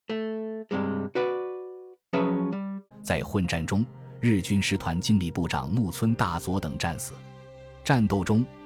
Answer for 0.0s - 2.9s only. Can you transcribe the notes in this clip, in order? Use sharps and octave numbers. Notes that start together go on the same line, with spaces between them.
A3
G2 C3 G3 G#3
F#4 B4 D5
F3 F#3 C#4 G#4 B4 E5
G3